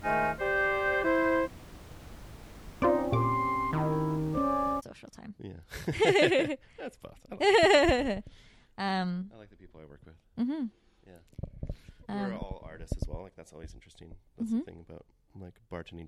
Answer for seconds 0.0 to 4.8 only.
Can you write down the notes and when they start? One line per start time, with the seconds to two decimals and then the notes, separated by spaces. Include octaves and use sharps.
0.03 G#2 D#3 A3 D#4 F4 G#5
0.39 G4 C5 D5
1.04 E4 C5
2.82 C4 C#4 D#4 F4 C5 D5
3.12 A#2 G4 C6 D6
3.73 D#3 E4
4.35 C#4 C5 D5